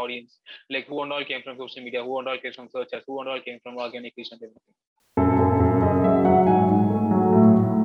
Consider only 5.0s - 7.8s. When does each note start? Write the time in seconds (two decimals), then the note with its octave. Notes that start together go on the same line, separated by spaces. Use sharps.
5.17 F#2 A4
5.39 F#2 A4
5.60 F#2 A4
5.82 C#3 D#5
6.04 F#3 E5
6.25 F#3 F#5
6.47 G#2 G#5
6.68 G#2
6.90 A3
7.11 F#3
7.33 A2
7.55 A2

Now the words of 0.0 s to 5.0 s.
audience. Like who and all came from social media who and all came from searches who and all came from organic reach and everything.